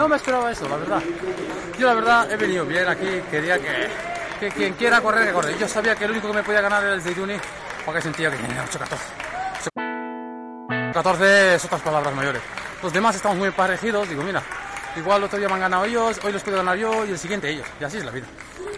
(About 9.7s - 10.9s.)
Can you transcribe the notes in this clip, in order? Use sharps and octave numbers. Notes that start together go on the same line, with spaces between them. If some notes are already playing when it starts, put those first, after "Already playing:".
B3 E4 A4
B2 B3 A4 E5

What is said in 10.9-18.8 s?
8.14 es otras palabras mayores. Los demás estamos muy parecidos, digo, mira, igual otro día me han ganado ellos, hoy los puedo ganar yo y el siguiente ellos. Y así es la vida